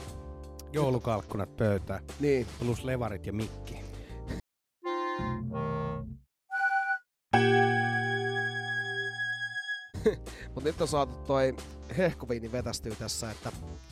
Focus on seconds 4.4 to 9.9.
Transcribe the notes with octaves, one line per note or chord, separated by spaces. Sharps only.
C4 D#4 F4
F1 B1
D#2 C3 D#3
G5 F#6
A#2 G4 F#5 G5 G#6 E7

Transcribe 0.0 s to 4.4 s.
Joulukalkkunat pöytään. Niin. Plus levarit ja mikki.